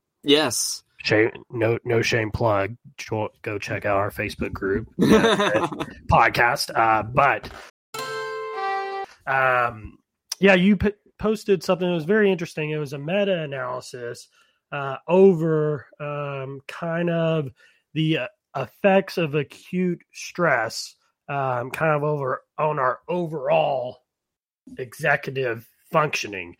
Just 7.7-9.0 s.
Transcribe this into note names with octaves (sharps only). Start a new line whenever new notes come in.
A4 C5
G4